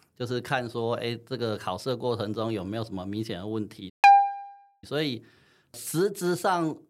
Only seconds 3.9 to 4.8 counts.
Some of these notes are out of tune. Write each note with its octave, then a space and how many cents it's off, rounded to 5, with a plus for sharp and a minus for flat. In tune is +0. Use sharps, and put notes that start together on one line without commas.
G5 +35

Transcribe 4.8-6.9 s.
所以实质上。